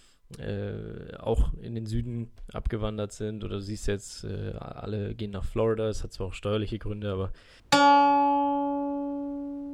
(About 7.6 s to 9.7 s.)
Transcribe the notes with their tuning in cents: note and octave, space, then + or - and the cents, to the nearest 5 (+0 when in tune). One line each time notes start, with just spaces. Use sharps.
C#4 +40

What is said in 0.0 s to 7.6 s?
äh, auch in den Süden abgewandert sind. Oder du siehst jetzt, äh, alle gehen nach Florida. Es hat zwar auch steuerliche Gründe, aber